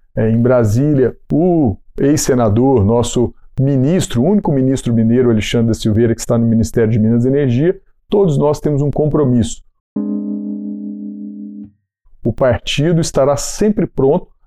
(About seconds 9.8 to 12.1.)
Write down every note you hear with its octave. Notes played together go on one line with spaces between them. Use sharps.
G#3 C4 D4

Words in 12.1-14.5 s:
O partido estará sempre pronto